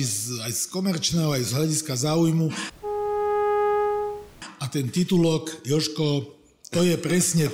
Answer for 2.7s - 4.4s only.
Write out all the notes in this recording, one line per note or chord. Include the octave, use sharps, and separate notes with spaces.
G#4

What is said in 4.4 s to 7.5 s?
a ten titulok, Joško, to je presne